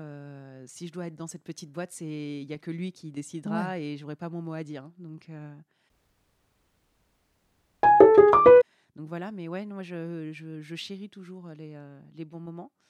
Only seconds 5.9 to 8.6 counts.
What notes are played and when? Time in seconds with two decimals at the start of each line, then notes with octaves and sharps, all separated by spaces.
7.83 G#5
8.00 A4
8.18 G#4
8.33 D6
8.46 B4